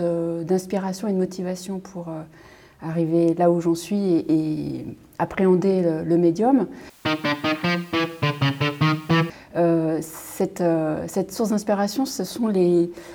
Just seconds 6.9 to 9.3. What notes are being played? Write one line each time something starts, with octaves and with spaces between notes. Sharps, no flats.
D#3
D3
D#3
F3
E3
D3
C#3
D3
D#3
E3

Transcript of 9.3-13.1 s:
Cette, source d'inspiration, ce sont les,